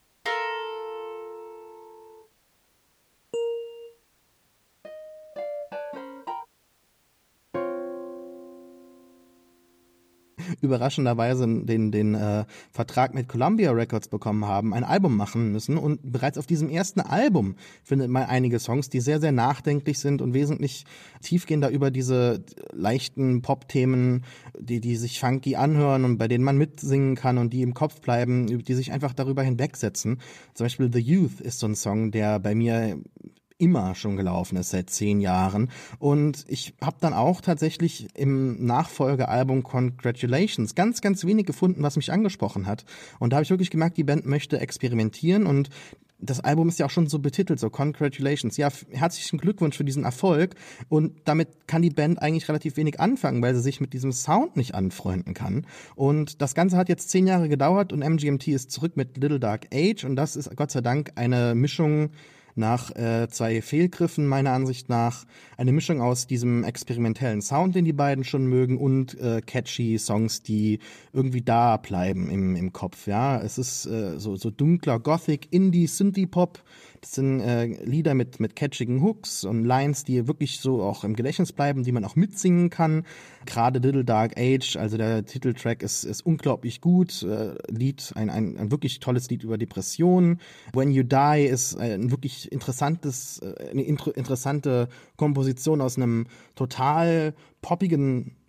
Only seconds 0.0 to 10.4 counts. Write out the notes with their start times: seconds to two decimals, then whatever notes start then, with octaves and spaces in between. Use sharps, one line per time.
0.25 F4 A4 A#4
3.34 A#4
4.85 D#5
5.36 D5 F5
5.72 B4 C#5 D5 A5
5.93 C#4 A#4 C5 B5
6.27 A#4 G5 A#5 B5
7.54 C4 F4 C#5